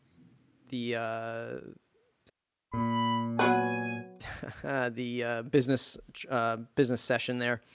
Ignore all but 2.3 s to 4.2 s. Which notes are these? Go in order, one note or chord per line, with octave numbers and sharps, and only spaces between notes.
A#2 B5
F#3 B3 B4 G#5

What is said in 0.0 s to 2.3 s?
the uh,